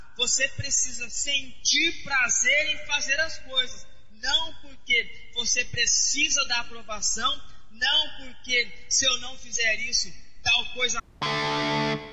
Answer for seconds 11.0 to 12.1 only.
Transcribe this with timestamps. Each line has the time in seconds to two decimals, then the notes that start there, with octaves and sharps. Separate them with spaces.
11.22 D3 A3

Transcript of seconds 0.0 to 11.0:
você precisa sentir prazer em fazer as coisas. Não porque você precisa da aprovação, não porque se eu não fizer isso, tal coisa